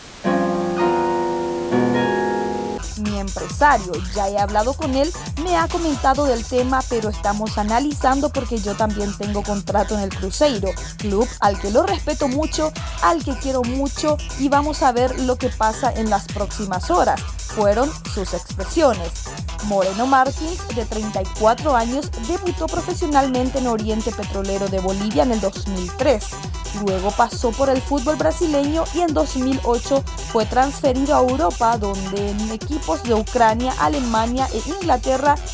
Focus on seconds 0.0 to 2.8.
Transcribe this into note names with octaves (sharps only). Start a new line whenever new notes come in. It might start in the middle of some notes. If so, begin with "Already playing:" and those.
G2 F3 C4 C#4
E2 F4 A#5 D#6 F#6
G#2 B2
A#4 G#5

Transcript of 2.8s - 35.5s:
mi empresario. Ya he hablado con él, me ha comentado del tema, pero estamos analizando porque yo también tengo contrato en el Cruzeiro, club al que lo respeto mucho, al que quiero mucho y vamos a ver lo que pasa en las próximas horas. Fueron sus expresiones. Moreno Martins, de 34 años, debutó profesionalmente en Oriente Petrolero de Bolivia en el 2003. Luego pasó por el fútbol brasileño y en 2008 fue transferido a Europa, donde en equipos de Ucrania, Alemania e Inglaterra